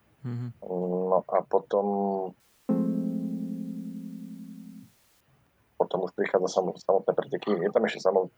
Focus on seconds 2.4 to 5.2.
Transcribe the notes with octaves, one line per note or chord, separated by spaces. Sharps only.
F3 G#3 A3 C4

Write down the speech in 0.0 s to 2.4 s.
Mm-hmm. No a potom